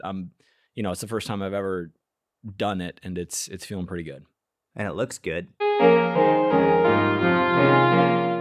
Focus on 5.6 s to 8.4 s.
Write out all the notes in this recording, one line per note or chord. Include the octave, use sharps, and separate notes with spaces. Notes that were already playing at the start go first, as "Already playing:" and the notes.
Already playing: G#4
F3 A#3 C#4 A#4
D#3 G#3 D#4 C5
F2 D#3 G#3 C#4 G#4 A#4
G#2 G3 A#3 D#4 F4
F2 C3 F3 F4
C3 D#3 G#3 C#4
F3 A#3 C#4